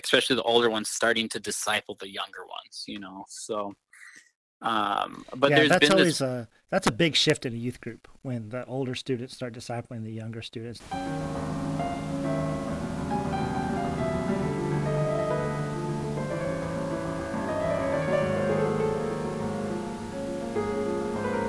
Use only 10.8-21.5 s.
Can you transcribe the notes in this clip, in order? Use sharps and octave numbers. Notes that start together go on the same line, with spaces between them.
F#2 G5
D#3
G#1
G#1
F#2
D#3
G#1 F5
G#1
F#2
D#3 E5
G#1
G#1
E2
B2
F#1
G3 G#5
E2
G5
B2
F#1 G5
G3
F5
E2
B2 E5
F#1
G3
D3
F3
D2
A3 D#5
D3 D#5
E5
F3 D#5
D2 B4
A3
D3
F3
D2
A3
G2 C5
E3 D5
C#5
A1
A1
G2
E3
A1
A1
G2
E3 D#5
A1 E5
D5
A1 C#5
D#3 D5
C#5
F#3 D5
G#2 C#5
A#3 C5
D#3 G#4
A4
F#3
G#2 A4
A#3
D#3
F#3
G#2
A#3
F3
A#3
G#2
C#4
F3
A#3
G#2 G#4
C#4
F3
A#3
G#2 C5
B4
C#4 A#4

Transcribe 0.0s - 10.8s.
especially the older ones starting to disciple the younger ones you know so um but yeah, there's that's been always this a that's a big shift in a youth group when the older students start discipling the younger students.